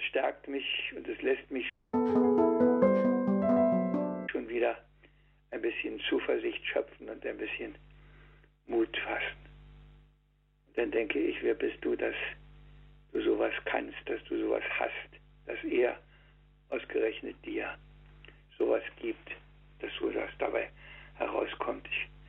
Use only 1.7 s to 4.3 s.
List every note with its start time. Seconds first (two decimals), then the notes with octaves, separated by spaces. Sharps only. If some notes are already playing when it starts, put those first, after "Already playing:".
1.93 B3 A4
2.09 G#4
2.16 B3
2.24 G#4
2.38 E4 A4
2.60 B3 B4
2.82 G3 C5
3.05 B3
3.27 G3
3.42 E5
3.49 B3
3.56 E5
3.72 F#3
3.94 D4